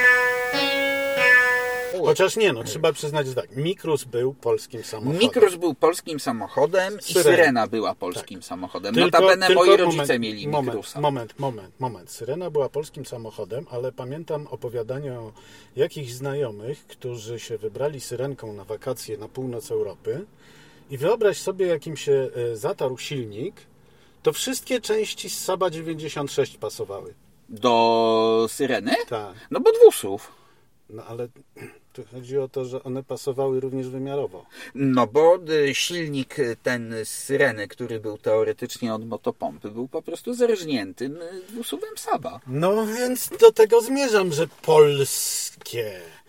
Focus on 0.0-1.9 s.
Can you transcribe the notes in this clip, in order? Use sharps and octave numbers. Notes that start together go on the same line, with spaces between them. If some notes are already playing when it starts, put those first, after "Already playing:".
Already playing: B3
C#4
B3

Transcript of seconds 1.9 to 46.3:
Chociaż nie, no trzeba przyznać, że tak. Mikrus był polskim samochodem. Mikrus był polskim samochodem i Syrena. Była polskim samochodem. Tylko- Notabene tylko moi moment, rodzice mieli moment, Mikrusa. Moment, moment, moment. Syrena była polskim samochodem, ale pamiętam opowiadania o jakichś znajomych, którzy się wybrali Syrenką na wakacje na północ Europy i wyobraź sobie, jakim się e, zatarł silnik, to wszystkie części z Saba 96 pasowały. Do Syreny? Tak. No bo dwusów. No ale tu chodzi o to, że one pasowały również wymiarowo. No bo y, silnik y, ten z Syreny, który był teoretycznie od motopompy, był po prostu zerżniętym y, dwusuwem Saba. No więc do tego zmierzam, że polskie,